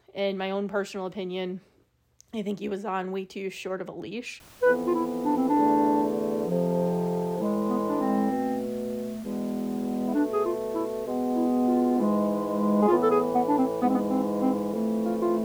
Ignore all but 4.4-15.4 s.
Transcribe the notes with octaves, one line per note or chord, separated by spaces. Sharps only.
F2 E3 B3 B4
F4
E4
D4
C4
D4
E2 D3 A3
F2 C3 F3
A2 E3 G#3
B3
D4
C4
B2 A3
E2 B2 G#3 B3
E4
B2 A3 D4
G#4
F4
E4
B2 G#3 B3
E4
F4
G#2 E3 G#3
G#4
A2 E3 B3 F4
A4
G#4
B3
D4
C4
G#2 E3 G#3 B3
C4
B3
C4
C4
F2 E3 A3
F4
F4